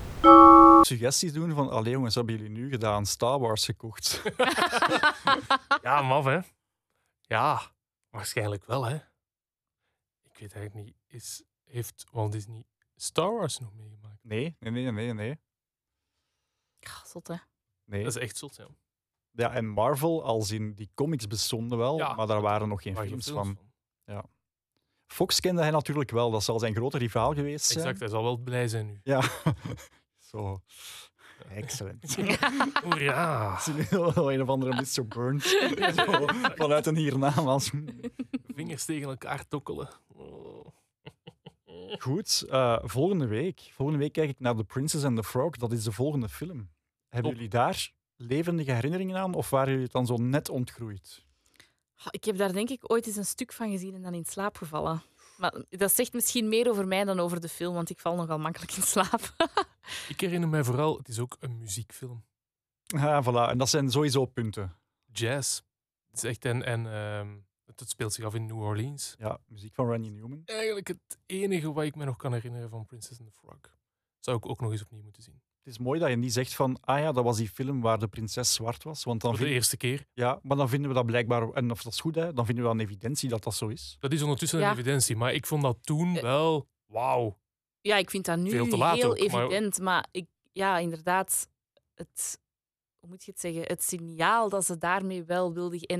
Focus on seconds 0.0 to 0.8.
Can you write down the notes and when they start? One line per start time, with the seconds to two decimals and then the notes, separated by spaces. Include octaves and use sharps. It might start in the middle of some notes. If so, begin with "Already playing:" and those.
0.24 E4 C#5 G#5 C#6 D6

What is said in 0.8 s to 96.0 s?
suggesties doen van, allee jongens, wat hebben jullie nu gedaan? Star Wars gekocht. Ja, maf, hè? Ja, waarschijnlijk wel, hè? Ik weet eigenlijk niet. Is, heeft Walt Disney Star Wars nog meegemaakt? Nee, nee, nee, nee, nee. Ah, zot, hè? nee. Dat is echt zot, ja. Ja, en Marvel, als in die comics bestonden wel, Ja. maar daar waren nog geen films van. van. Fox kende hij natuurlijk wel, dat zal zijn grote rivaal geweest zijn. Exact, hij zal wel blij zijn nu. Ja. Zo. Excellent. Wel een of andere Mr. Burns Zo, vanuit een hiernamaals. Vingers tegen elkaar tokkelen. Oh. Goed, eh, volgende week. Volgende week kijk ik naar The Princess and the Frog. Dat is de volgende film. Hebben Top. jullie daar levendige herinneringen aan of waren jullie het dan zo net ontgroeid? Ik heb daar denk ik ooit eens een stuk van gezien en dan in slaap gevallen. Maar dat zegt misschien meer over mij dan over de film, want ik val nogal makkelijk in slaap. Ik herinner mij vooral, het is ook een muziekfilm. Ah, voilà. En dat zijn sowieso punten. Jazz. Het is echt en, en ehm, het, het speelt zich af in New Orleans. Ja, muziek van Randy Newman. Eigenlijk het enige wat ik me nog kan herinneren van Princess and the Frog. Zou ik ook nog eens opnieuw moeten zien. Het is mooi dat je niet zegt van, ah ja, dat was die film waar de prinses zwart was. Want dan Voor de vind- eerste keer. ja, maar dan vinden we dat blijkbaar, en of dat is goed, hè, dan vinden we een evidentie dat dat zo is. Dat is ondertussen Ja. een evidentie. Maar ik vond dat toen Eh. wel... Wauw. Ja, ik vind dat nu Veel te laat heel ook, maar- evident. Maar, ik, ja, inderdaad, het, hoe moet je het zeggen? Het signaal dat ze daarmee wel wilden en